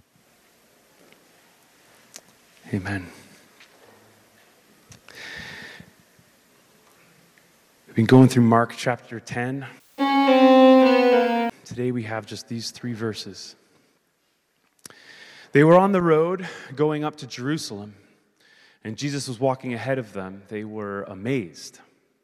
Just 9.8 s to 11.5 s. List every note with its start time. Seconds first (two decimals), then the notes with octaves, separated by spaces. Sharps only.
9.99 C#4
10.27 C4
10.84 B3
11.12 A#3